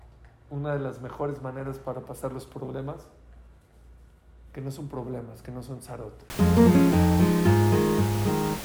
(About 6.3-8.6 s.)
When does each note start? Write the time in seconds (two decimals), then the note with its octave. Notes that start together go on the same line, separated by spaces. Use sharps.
6.39 F2 G#3
6.57 A#3
6.66 F3 G#3
6.75 C#4
6.92 F2 D#4
7.19 F3 G#3
7.45 G#2 F4
7.72 D#3 G#3
7.98 G#2
8.25 D#3 G#3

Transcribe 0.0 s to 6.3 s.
una de las mejores maneras para pasar los problemas? Que no son problemas, que no son zarot,